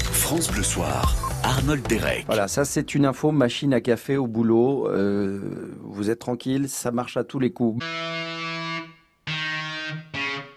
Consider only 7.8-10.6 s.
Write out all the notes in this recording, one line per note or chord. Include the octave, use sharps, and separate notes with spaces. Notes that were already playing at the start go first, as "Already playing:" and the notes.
Already playing: E3
D#3
C#3